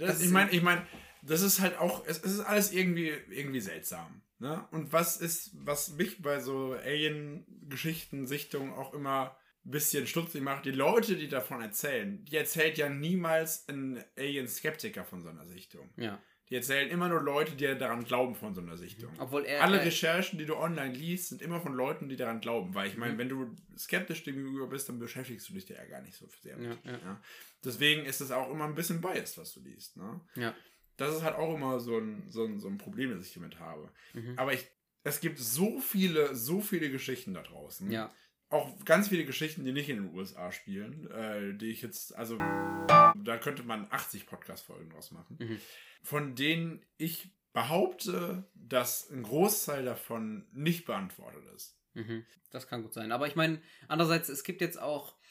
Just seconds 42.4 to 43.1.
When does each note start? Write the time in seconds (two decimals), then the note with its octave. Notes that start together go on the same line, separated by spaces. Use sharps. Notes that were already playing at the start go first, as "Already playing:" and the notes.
Already playing: G2 E3
42.89 A2 E3 D5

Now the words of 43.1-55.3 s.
da könnte man 80 Podcast-Folgen draus machen, Mhm. von denen ich behaupte, dass ein Großteil davon nicht beantwortet ist. Mhm. Das kann gut sein. Aber ich meine, andererseits, es gibt jetzt auch,